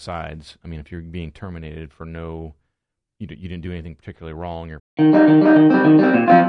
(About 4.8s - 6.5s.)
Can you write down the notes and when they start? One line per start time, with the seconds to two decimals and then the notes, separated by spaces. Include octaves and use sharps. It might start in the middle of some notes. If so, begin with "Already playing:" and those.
4.99 D#3
5.13 G3 D#4
5.28 D#3
5.41 G3 D#4
5.56 D#3
5.70 G3 C4
5.85 D#3
5.99 G3 C4
6.14 A#2
6.28 F3 C4 F4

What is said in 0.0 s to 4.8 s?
sides. I mean, if you're being terminated for no, you, you didn't do anything particularly wrong, your